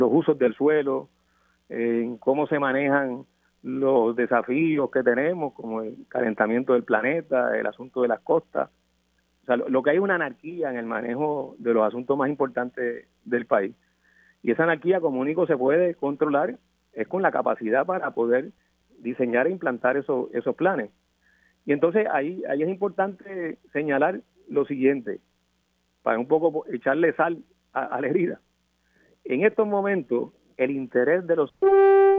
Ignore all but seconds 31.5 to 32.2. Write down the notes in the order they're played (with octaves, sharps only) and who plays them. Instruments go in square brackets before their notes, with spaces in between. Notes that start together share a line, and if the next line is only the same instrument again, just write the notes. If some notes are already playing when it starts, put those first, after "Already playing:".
[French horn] G4